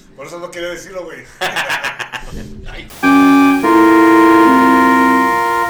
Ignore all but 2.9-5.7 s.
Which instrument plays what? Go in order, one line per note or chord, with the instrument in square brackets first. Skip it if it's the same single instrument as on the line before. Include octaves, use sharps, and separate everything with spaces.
[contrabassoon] F#2 [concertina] G5 G#5 D6
[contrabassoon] A2 [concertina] F4 A#4
[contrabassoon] C2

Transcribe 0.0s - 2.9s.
Por eso no quería decirlo, güey. Ay, güey.